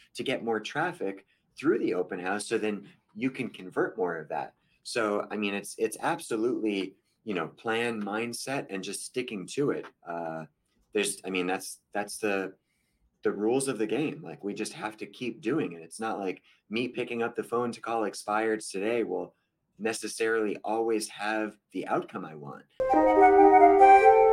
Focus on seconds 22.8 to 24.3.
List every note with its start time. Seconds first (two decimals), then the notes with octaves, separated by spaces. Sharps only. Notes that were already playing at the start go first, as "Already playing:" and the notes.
Already playing: C5
22.89 G5
22.94 D#4
23.05 F#5
23.15 G4
23.20 F#5
23.37 D#4 G5
23.52 F#5
23.58 G4 F5
23.79 C5 G5
24.00 A4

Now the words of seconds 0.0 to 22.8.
to get more traffic through the open house. So then you can convert more of that. So I mean, it's it's absolutely you know plan mindset and just sticking to it. Uh, there's I mean that's that's the the rules of the game. Like we just have to keep doing it. It's not like me picking up the phone to call expireds today will necessarily always have the outcome I want.